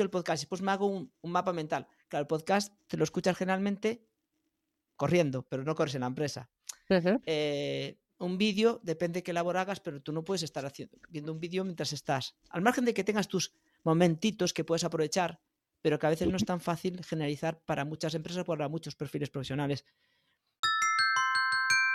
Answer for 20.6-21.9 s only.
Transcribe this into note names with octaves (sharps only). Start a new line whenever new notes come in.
E6 A6
E6 C7
G6
C6
G6
G6
G6 D7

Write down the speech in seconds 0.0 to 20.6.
el podcast y pues me hago un, mapa mental. Claro, el podcast te lo escuchas generalmente corriendo, pero no corres en la empresa. Eh, un vídeo, depende de qué labor hagas, pero tú no puedes estar haciendo, viendo un vídeo mientras estás. Al margen de que tengas tus momentitos que puedes aprovechar, pero que a veces no es tan fácil generalizar para muchas empresas, para muchos perfiles profesionales.